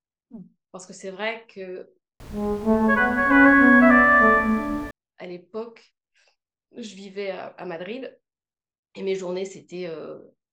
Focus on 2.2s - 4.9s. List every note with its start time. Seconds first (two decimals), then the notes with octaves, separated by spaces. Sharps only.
2.34 G#3
2.65 A3
2.89 C#5
2.96 B3 B4
3.17 C#5
3.28 C#4 B4
3.45 C#5
3.59 B3
3.82 E5
3.91 D5
4.22 A3
4.54 D4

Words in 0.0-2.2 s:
Hmm. Parce que c'est vrai que